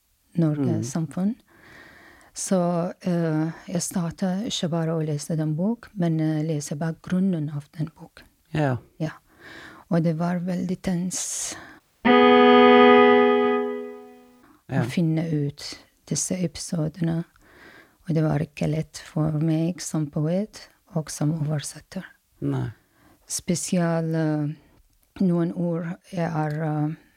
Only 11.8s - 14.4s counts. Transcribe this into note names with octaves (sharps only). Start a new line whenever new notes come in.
B3 G#4